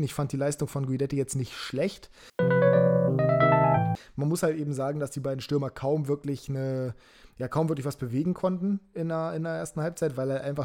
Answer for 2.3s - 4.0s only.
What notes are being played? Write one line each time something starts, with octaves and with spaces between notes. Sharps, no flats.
C3 F3 B4
B4
C#5
C3 F3 D5
C3 D#3
D#5
E5
C3 D#3 E5
A5
G#5
A2 E3 G5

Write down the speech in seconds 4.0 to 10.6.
Man muss halt eben sagen, dass die beiden Stürmer kaum wirklich eine, ja, kaum wirklich was bewegen konnten in der, in der ersten Halbzeit, weil er einfach